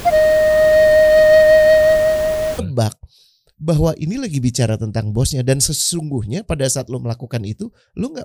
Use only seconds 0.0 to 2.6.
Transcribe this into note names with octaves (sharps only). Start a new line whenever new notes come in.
F5
D#5